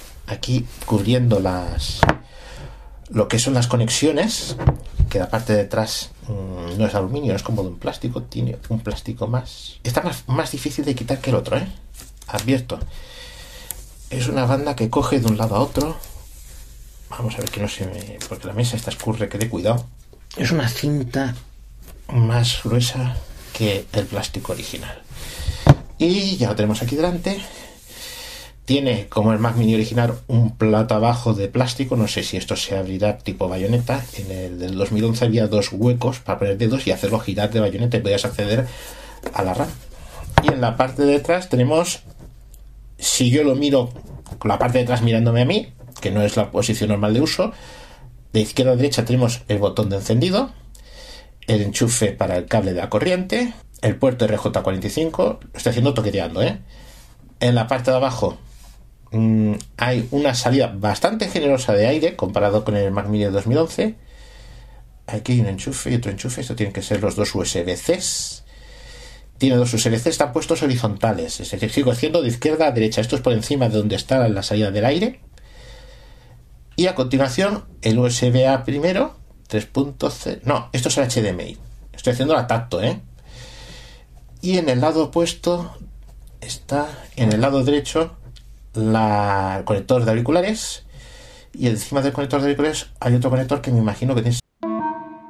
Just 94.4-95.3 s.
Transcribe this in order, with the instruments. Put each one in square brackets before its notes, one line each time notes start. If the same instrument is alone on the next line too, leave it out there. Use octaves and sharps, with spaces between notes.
[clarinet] A3 [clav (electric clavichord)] E4
[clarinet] D#4